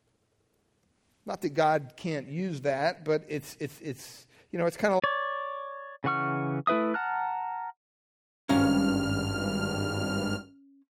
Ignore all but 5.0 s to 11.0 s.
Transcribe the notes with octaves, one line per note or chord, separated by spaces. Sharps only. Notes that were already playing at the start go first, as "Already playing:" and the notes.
C#5 D5
C#3 E3 F#5 C#6 F6
A3 E4 B4 E5 D#6
F#5 A5 A#5 F6 F#6
G#1 G2 C#4 F5 A#5 F6